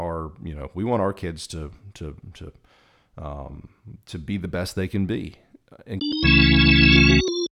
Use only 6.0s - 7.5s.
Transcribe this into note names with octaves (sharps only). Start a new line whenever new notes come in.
D4
D#4
C#2 C#3 E3 A3 C#4 E4
F4
F#4
F4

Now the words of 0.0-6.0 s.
our, you know, we want our kids to, to, to, um, to be the best they can be. And